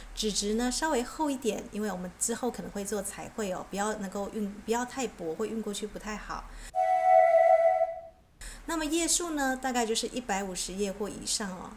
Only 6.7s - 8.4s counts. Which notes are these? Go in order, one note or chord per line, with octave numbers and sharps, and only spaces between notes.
E5 F#5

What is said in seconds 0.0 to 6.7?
纸质呢，稍微厚一点，因为我们之后可能会做彩绘哦，不要能够运，不要太薄，会运过去不太好。